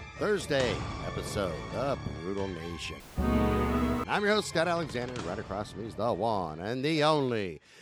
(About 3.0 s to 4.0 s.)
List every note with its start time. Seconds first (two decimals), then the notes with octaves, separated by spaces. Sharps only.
3.18 C#2 A#2 F#3 G#3 A3 B3 D#4 F#4
3.71 D#3 E5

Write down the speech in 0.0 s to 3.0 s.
Thursday episode of Brutal Nation.